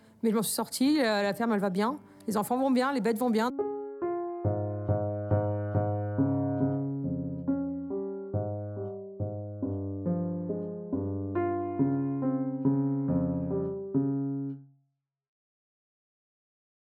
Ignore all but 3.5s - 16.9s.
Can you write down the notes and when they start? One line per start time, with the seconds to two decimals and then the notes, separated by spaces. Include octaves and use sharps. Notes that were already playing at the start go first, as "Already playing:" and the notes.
Already playing: C#4
3.59 G#4
4.02 F4
4.44 G#2
4.88 G#2
5.31 G#2
5.74 G#2
6.18 C#3
6.60 C#3
7.04 F2
7.48 C#4
7.90 G3
8.33 G#2
8.76 G3
9.20 G#2
9.62 G2
10.06 F3
10.49 G#3
10.93 G2
11.35 F4
11.79 C#3
12.22 C4
12.65 C#3
13.08 F2
13.50 G3
13.94 C#3